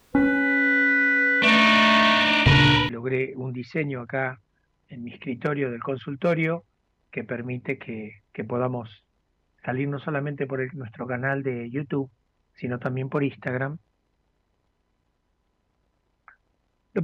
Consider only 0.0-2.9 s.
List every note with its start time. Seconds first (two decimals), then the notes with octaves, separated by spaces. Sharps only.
0.15 C#4 B4
1.43 A3 D4 D#4
2.46 D2 A#2 C#3 D4 A#4 B4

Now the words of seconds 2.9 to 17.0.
logré un diseño acá en mi escritorio del consultorio que permite que, que podamos salir no solamente por nuestro canal de YouTube, sino también por Instagram Lo